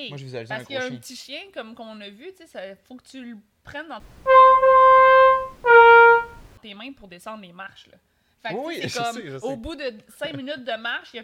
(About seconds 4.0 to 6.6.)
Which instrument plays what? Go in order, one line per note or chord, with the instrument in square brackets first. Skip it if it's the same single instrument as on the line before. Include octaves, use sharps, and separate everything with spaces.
[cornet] C5
C5
A#4